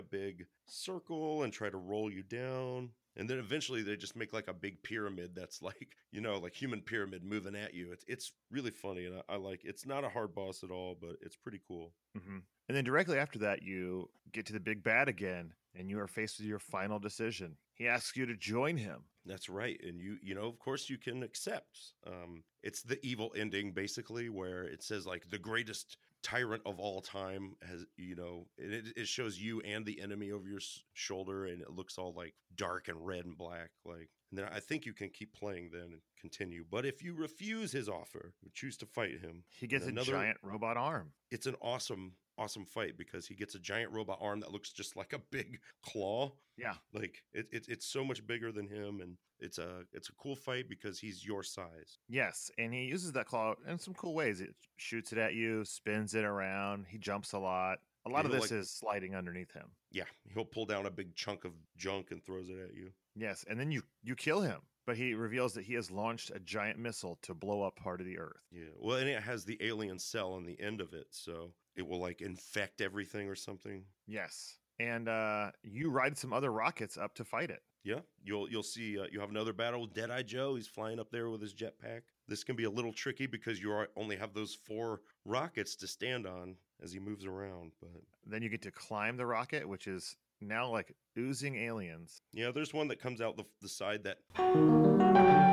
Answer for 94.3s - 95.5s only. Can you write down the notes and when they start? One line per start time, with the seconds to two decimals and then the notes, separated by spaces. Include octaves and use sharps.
94.39 F#4
94.55 D#3
94.69 A#3
94.84 G3
95.00 F#4
95.15 F#3 G5
95.31 D3